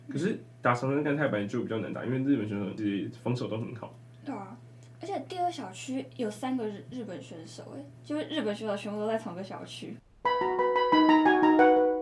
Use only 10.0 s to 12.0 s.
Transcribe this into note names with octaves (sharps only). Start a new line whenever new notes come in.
B4 B5
F#4 A#5
B4 B5
B4 B5
D#4 B5
D#4 A#5
F#4 G#5
D#4 A#5
B4 F#5
B4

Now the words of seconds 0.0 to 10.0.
可是打长山干太本来就比较难打，因为日本选手其实防守都很好。对啊。而且第二小区有三个日日本选手，哎，就是日本选手全部都在同个小区。